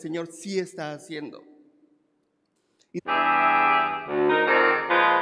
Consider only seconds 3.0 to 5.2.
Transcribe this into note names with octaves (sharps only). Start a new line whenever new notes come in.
E2 G2 G4 G#4 E5
D2
D#4 A#4
F2 G#2 D#3 C4 A#4 D5
A#2 F3 G#3 F4 B4 C5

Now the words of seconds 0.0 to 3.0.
Señor sí está haciendo. Y